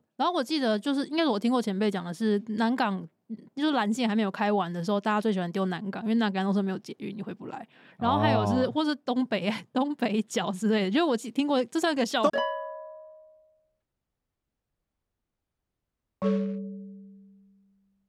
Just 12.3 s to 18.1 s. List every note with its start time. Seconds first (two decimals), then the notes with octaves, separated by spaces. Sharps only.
12.33 C#5 D#5 B5
16.22 G3 A4 C#5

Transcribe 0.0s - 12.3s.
然后我记得就是，应该是我听过前辈讲的是，南港就是蓝线还没有开完的时候，大家最喜欢丢南港，因为南港都是没有捷运，你回不来。然后还有是，或是东北 东北角之类的，就是我听过，这算一个笑话。